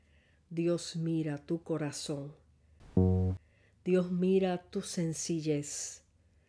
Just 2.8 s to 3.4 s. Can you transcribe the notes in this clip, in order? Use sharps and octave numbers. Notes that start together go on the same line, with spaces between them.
F#2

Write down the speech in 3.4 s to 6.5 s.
Dios mira tu sencillez.